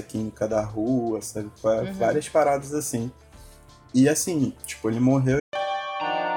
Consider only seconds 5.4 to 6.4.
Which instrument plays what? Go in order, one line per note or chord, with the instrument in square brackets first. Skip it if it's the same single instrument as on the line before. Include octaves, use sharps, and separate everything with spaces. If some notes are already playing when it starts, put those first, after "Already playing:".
[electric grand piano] D5 G5 [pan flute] C#6
[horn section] D#3 F3 D4 [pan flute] F#5 [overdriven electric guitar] A#5